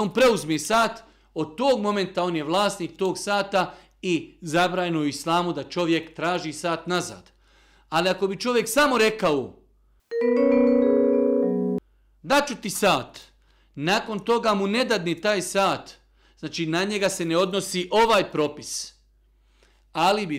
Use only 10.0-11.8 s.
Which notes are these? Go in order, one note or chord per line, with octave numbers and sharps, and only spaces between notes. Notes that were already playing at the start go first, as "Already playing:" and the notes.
A#4
B3 B4
C#4 C#5
B3 B4
B3 B4
B3 G#4
B3
F#3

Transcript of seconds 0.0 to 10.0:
on preuzme sat, od tog momenta on je vlasnik tog sata i zabrajno u islamu da čovjek traži sat nazad. Ali ako bi čovjek samo rekao,